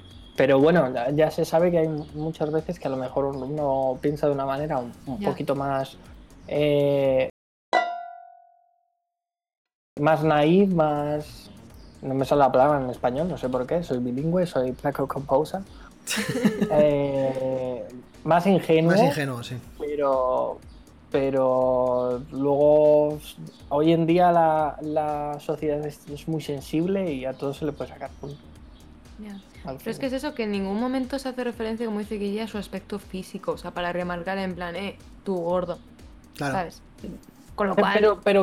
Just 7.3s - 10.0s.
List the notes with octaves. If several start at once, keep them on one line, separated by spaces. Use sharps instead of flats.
F5 F#5 B5